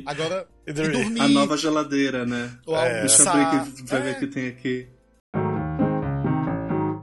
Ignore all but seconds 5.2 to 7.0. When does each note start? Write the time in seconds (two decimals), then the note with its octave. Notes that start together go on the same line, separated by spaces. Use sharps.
5.34 G#2 D#3 F#3 A3
5.56 D#2
5.79 D#3 G#3 C4
6.02 C#2
6.24 C3 D#3
6.47 A1
6.69 G#2 D#3 F#3